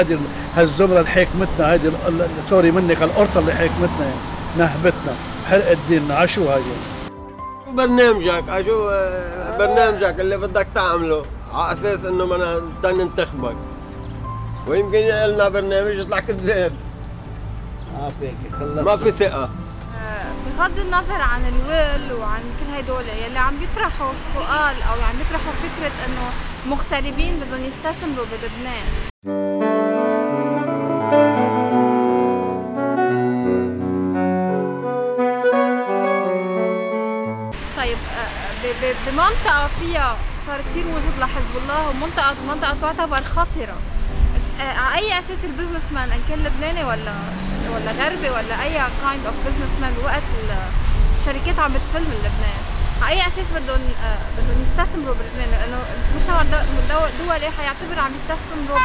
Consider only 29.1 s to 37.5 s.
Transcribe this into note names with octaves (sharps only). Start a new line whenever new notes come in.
G2 D4
A3
B3
C#3
D4
A2 E4
E4
A2
D4
A3 B3
B3
B2 B3
F#2
A3
B2 C#4
F#4
B2
F#2
F#2
F#3
C#3 B4
B3 B4
B3
B4
B3 C#5
G3
C#5
F#3 C#5
A3
A3
A2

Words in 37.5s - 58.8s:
طيب آه، بمنطقة فيها صار كثير وجود لحزب الله ومنطقه منطقة تعتبر خطرة. آه، على أي أساس البزنس مان إن كان لبناني ولا ولا غربي ولا أي kind of businessman وقت الشركات عم بتفل من لبنان؟ على أي أساس بدهم بدهم يستثمروا بلبنان لأنه مجتمع دولي حيعتبر عم يستثمروا